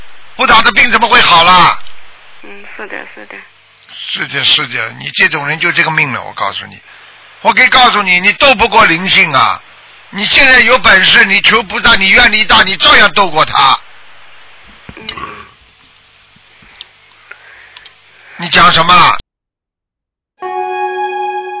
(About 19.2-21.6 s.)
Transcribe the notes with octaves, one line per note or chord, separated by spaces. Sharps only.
F#4 G#5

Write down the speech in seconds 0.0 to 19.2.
不打的病怎么会好啦？嗯，是的，是的。是的，是的，你这种人就这个命了。我告诉你，我可以告诉你，你斗不过灵性啊！你现在有本事，你求菩萨，你愿力大，你照样斗过他。嗯。你讲什么？